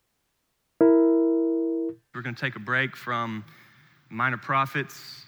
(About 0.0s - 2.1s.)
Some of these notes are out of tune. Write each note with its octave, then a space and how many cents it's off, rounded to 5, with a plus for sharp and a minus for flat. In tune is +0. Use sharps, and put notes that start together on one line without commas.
E4 +0 A#4 +0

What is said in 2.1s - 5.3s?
We're going to take a break from minor prophets.